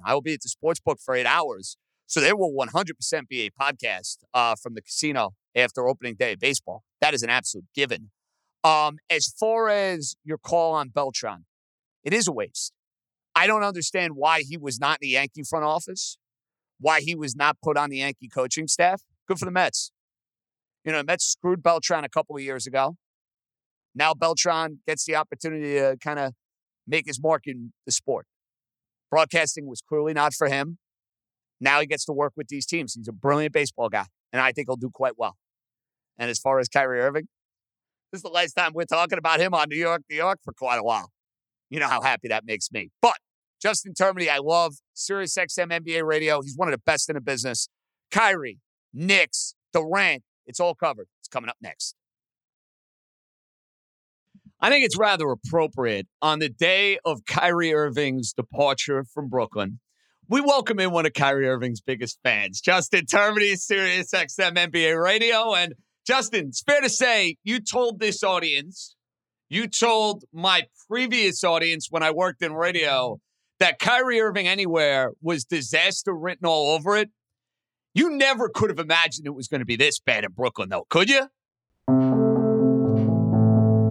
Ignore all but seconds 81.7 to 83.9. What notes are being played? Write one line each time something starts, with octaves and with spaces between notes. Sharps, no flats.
C3
A3
A3
C3
A2
E3
A2
A3